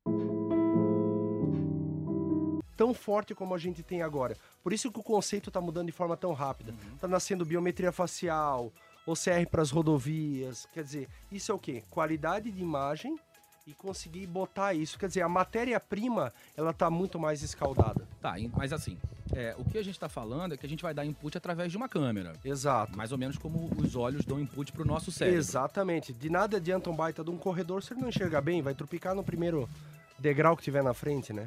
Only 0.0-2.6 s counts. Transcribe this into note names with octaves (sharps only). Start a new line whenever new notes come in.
A2 F3 G#3 E4
E4
E4
A2 F3 G#3
F#2 D#3 G3
F#2 D#3 G3 E4
D#4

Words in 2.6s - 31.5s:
tão forte como a gente tem agora. Por isso que o conceito está mudando de forma tão rápida. Tá nascendo biometria facial, OCR para as rodovias. Quer dizer, isso é o quê? Qualidade de imagem e conseguir botar isso. Quer dizer, a matéria-prima, ela tá muito mais escaldada. Tá, mas assim, é, o que a gente está falando é que a gente vai dar input através de uma câmera. Exato. Mais ou menos como os olhos dão input pro nosso cérebro. Exatamente. De nada adianta um baita de um corredor se ele não enxergar bem, vai tropicar no primeiro degrau que tiver na frente, né?